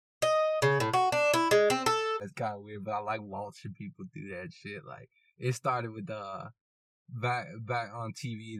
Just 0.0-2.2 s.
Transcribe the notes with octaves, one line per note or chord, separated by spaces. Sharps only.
D#5
C#3
A2
F#4
D4
E4
G#3
C4
A4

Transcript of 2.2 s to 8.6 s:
It's kind of weird, but I like watching people do that shit. Like it started with uh back back on TV.